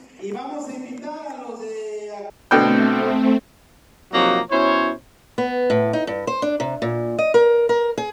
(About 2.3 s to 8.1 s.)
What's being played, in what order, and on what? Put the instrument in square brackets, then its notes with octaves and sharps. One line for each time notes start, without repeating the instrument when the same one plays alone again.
[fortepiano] B2 D3 G5 [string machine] A3 C4
[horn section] C3 F3 F#3 A#3 D#4 F#4
B2 C#4 E4 C5 C#5
[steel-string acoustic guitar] B3
A2
D#4
G2
C5
D4
C3
A#2
D#5
A#4
A#4
G#4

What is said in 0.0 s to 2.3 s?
Y vamos a invitar a los de